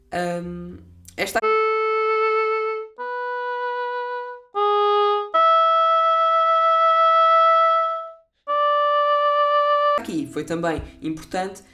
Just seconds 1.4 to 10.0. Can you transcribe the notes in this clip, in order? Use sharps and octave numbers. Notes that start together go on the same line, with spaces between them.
A4
B4
G#4
E5
D5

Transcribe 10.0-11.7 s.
aqui foi também importante